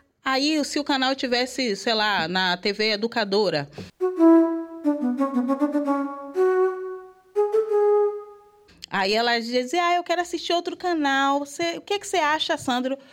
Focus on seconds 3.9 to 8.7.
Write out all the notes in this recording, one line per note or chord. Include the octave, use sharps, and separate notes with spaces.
F#4
E4
D4
B3
C#4
B3
C#4
D4
D4
C#4
F#4
G#4
A4
G#4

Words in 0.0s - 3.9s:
aí se o canal tivesse, sei lá, na TV educadora,